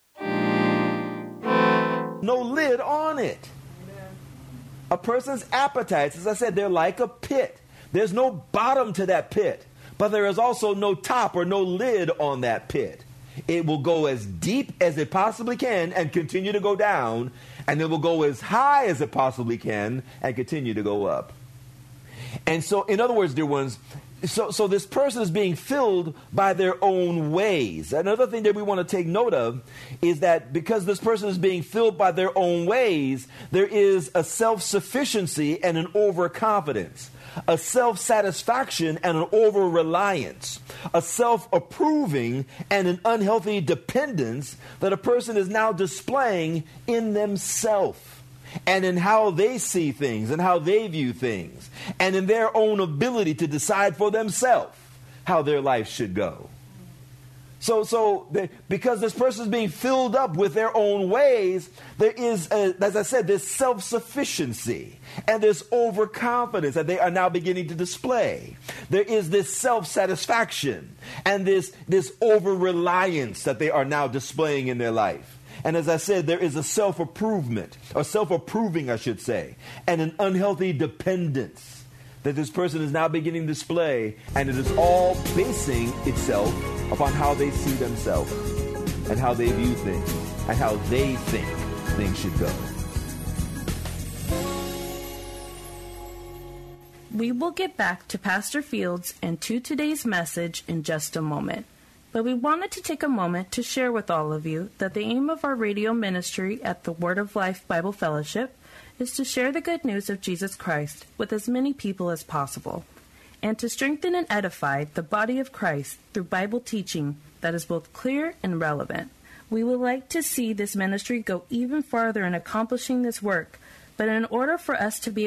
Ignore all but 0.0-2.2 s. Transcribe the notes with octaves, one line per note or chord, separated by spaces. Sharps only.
A#2 F3 G#3 D4 D#4 G4
E3 F#3 A3 B3 C4